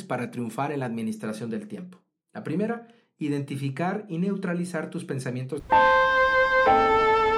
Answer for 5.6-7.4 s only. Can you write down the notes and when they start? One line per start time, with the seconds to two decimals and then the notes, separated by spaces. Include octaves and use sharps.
5.72 C5 A5
6.66 A4 G5